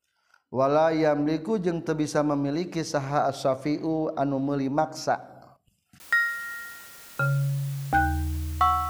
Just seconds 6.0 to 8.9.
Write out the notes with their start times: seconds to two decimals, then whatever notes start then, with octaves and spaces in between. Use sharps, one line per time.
6.12 F6 A#6
7.19 C#3
7.93 D#2 F#6 G6
8.61 F#5 C#6 E6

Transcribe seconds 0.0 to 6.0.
Wala yamliku jeung teu bisa memiliki saha as-safiu anu meuli maksa.